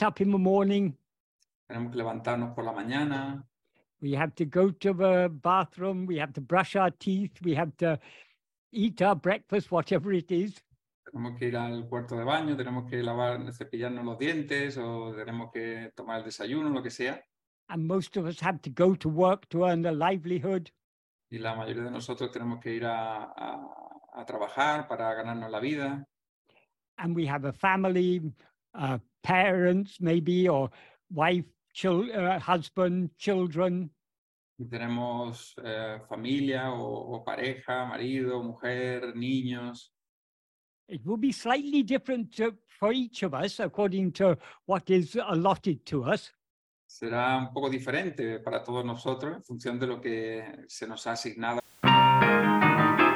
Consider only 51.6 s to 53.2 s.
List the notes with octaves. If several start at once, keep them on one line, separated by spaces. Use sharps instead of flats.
C2 C3 G3 A#5
D#3 G#3 A#3 F4 A#4 D#5
G#3 D#4
A2 D#3 D4 D#4 F#4
A2 G3 D#4
D#4 F4 G4 G#4 C5 E5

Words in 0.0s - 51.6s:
up in the morning. Tenemos que levantarnos por la mañana, We have to go to the bathroom. We have to brush our teeth. We have to eat our breakfast, whatever it is. tenemos que ir al cuarto de baño, tenemos que lavar, cepillarnos los dientes o tenemos que tomar el desayuno, lo que sea. And most of us have to go to work to earn a livelihood. Y la mayoría de nosotros tenemos que ir a, a- a trabajar para ganarnos la vida. And we have a family, uh, parents, maybe, or wife, chil- uh, husband, children. Y tenemos eh, familia o, o pareja, marido, mujer, niños. It will be slightly different to, for each of us according to what is allotted to us. Será un poco diferente para todos nosotros en función de lo que se nos ha asignado